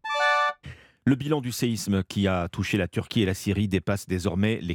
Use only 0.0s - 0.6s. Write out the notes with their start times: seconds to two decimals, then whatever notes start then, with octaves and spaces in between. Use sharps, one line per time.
0.05 A5
0.10 D6
0.15 D5
0.20 F#5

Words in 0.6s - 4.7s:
Le bilan du séisme qui a touché la Turquie et la Syrie dépasse désormais les